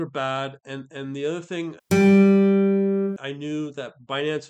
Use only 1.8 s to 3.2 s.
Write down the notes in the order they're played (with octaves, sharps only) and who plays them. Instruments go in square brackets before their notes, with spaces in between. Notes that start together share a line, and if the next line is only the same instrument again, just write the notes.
[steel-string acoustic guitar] G3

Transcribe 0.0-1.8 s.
were bad, and and the other thing